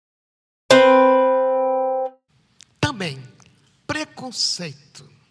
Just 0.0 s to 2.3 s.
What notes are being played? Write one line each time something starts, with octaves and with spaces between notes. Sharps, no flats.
C4 B4